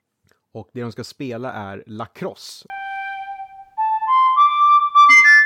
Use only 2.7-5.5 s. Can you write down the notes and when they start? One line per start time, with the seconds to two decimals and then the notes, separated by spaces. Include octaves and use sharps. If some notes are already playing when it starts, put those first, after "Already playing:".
Already playing: G5
3.77 A5
4.01 A5
4.06 C6
4.36 D6
4.95 D6
5.09 C7
5.24 A6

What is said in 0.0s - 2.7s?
Och det de ska spela är lacrosse.